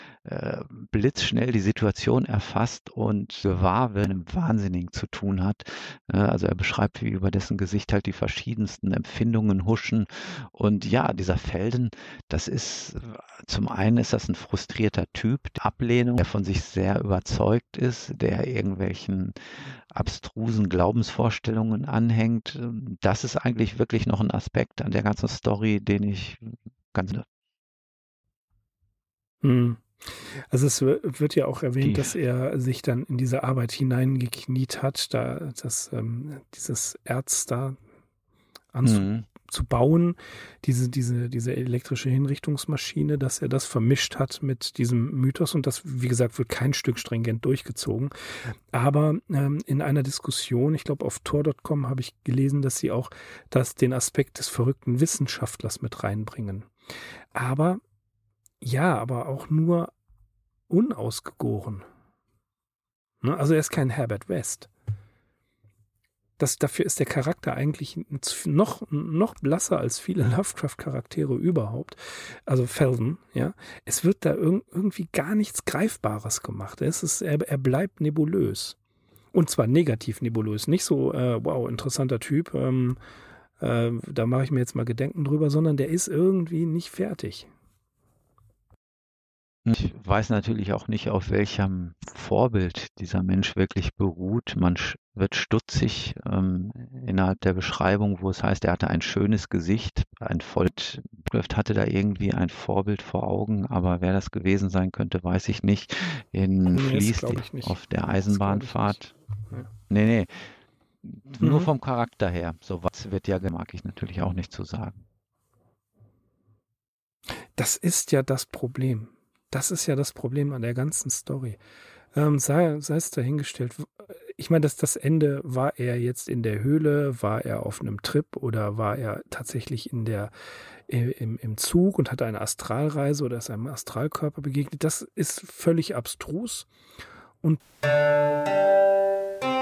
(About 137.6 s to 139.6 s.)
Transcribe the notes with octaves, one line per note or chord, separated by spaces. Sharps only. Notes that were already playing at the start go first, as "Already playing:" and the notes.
D3
G3
C4